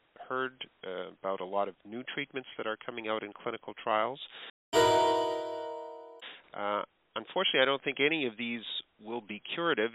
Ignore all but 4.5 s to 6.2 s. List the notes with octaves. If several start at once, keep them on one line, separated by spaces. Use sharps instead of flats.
D#4 E4 F#4 A#4 B4 D#5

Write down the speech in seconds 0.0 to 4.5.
heard uh, about a lot of new treatments that are coming out in clinical trials.